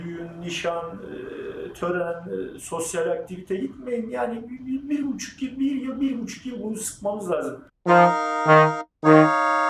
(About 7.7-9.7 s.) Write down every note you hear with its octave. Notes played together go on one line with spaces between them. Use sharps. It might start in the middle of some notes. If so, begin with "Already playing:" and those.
F3 D#4 A#4 F5
D#3
D#3 D#4 C#5 F5